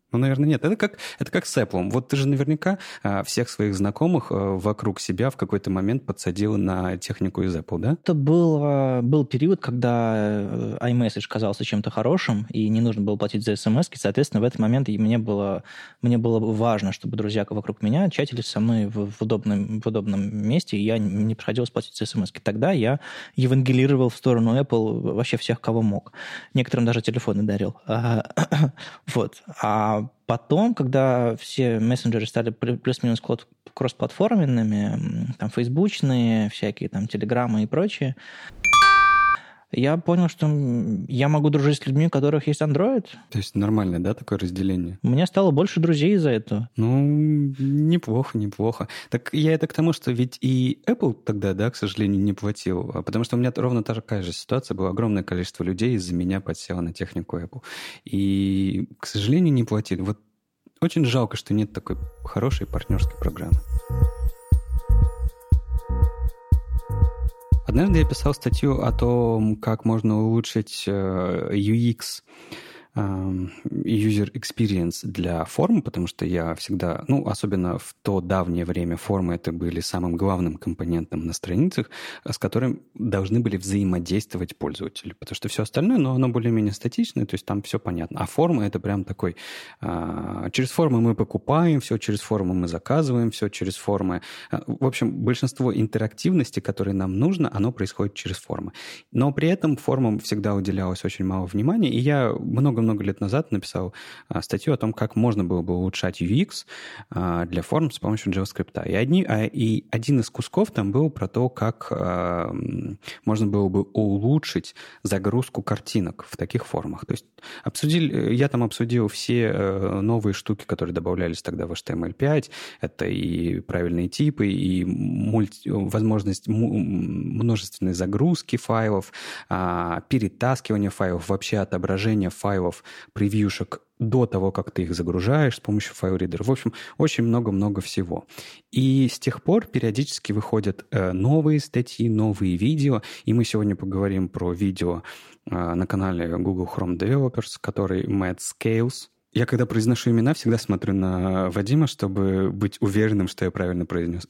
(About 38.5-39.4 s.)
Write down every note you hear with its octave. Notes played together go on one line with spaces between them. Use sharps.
D7
D6
G6